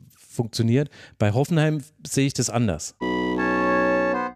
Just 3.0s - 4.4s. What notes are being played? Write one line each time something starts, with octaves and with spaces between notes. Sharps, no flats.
B1 B5
C#4 C#5 A5
B3 C5